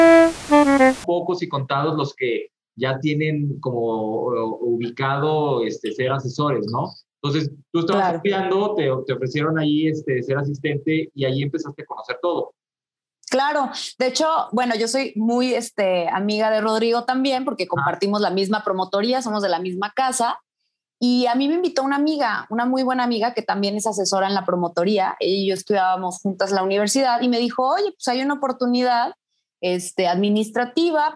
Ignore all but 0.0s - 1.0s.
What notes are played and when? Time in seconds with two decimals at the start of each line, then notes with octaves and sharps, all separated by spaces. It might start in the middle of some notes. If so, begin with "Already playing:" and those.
Already playing: E4
0.51 D4
0.65 C#4
0.79 C4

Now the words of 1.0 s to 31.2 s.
pocos y contados los que ya tienen como ubicado este, ser asesores, ¿no? Entonces, tú estabas claro. estudiando, te, te ofrecieron ahí este, ser asistente y ahí empezaste a conocer todo. Claro, de hecho, bueno, yo soy muy este, amiga de Rodrigo también porque compartimos la misma promotoría, somos de la misma casa. Y a mí me invitó una amiga, una muy buena amiga que también es asesora en la promotoría. Ella y yo estudiábamos juntas en la universidad y me dijo, oye, pues hay una oportunidad este, administrativa,